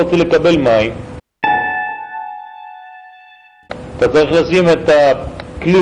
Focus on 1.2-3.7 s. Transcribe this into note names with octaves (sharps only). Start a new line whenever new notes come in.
F#5 G#5 A5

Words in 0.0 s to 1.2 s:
רוצה לקבל מים,